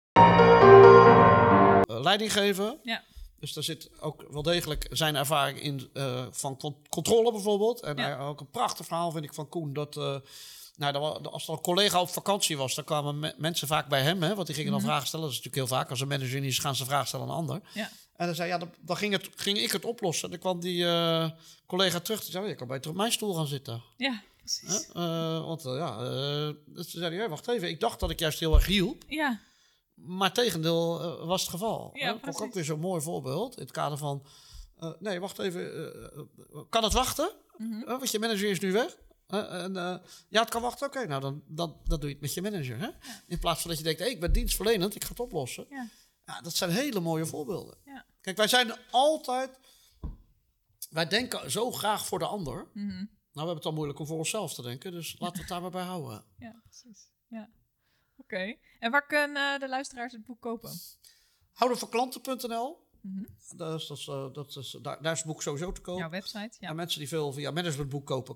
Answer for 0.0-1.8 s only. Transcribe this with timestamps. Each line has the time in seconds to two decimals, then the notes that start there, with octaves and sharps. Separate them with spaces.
0.16 A#1 A#5
0.38 A#4
0.61 A#2 G4
0.83 A#4
1.06 G1 A#4
1.51 G2